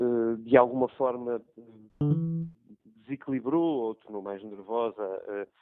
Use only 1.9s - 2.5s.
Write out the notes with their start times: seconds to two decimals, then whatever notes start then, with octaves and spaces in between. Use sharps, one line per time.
2.01 D3
2.11 E3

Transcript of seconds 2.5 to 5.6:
desequilibrou ou tornou mais nervosa